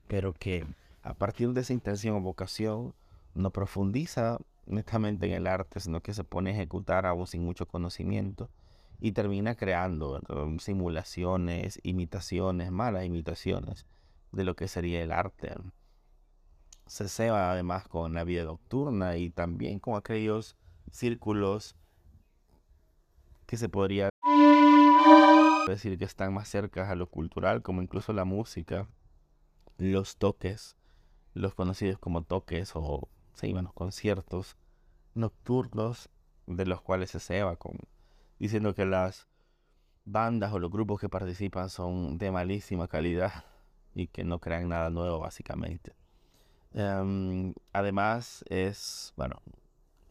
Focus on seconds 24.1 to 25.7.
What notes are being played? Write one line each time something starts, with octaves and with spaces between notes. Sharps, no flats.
D4 B5
D#4 D5 G5
D#6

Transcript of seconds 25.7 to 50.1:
decir que están más cerca a lo cultural, como incluso la música, los toques, los conocidos como toques o sí, bueno, conciertos nocturnos de los cuales se ceba con diciendo que las bandas o los grupos que participan son de malísima calidad y que no crean nada nuevo básicamente. Em, además es, bueno,